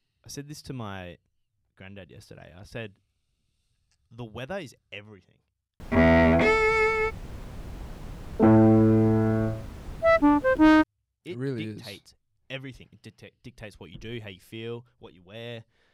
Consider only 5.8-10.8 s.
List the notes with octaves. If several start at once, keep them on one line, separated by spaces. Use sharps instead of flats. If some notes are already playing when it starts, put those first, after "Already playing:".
E2
A4
A2 A3
E5
D4
C5
D#4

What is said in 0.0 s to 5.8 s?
I said this to my granddad yesterday. I said, the weather is everything.